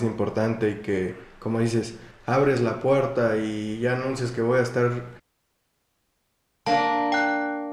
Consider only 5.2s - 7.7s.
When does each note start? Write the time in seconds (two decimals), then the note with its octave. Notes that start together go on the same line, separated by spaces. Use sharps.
6.66 A#3 D4 A5
7.12 G5 F#6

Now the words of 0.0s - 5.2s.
importante y que, como dices, abres la puerta y ya anuncias que voy a estar...